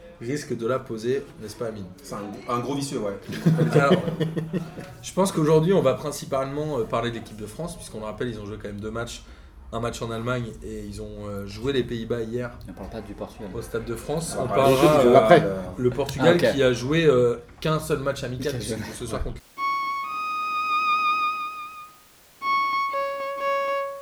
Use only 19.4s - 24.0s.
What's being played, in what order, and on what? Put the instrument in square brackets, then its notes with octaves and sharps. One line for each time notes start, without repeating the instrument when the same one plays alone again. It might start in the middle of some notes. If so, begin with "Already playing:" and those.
[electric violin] C#6
D#6
C#6
C#5
C#5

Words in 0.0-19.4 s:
risque de la poser, n'est-ce pas Amine C'est un, un gros vicieux, ouais. Alors, Je pense qu'aujourd'hui on va principalement euh, parler de l'équipe de France, puisqu'on le rappelle, ils ont joué quand même deux matchs, un match en Allemagne et ils ont euh, joué les Pays-Bas hier On parle pas du Portugal. au Stade de France. On va parlera parler euh, après. le Portugal Ah, qui a joué euh, qu'un seul match amical ce ce soir contre